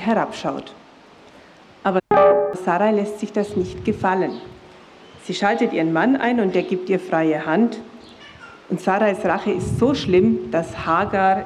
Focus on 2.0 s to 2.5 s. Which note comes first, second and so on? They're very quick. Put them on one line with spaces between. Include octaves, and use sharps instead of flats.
G#4 G5 D5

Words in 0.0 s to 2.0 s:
herabschaut. Aber